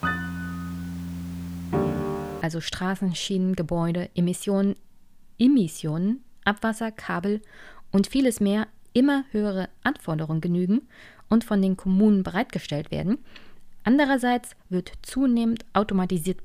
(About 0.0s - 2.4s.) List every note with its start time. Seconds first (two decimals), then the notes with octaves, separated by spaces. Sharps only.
0.03 F2 D#6 F#6 A6
1.73 D#2 D3 G3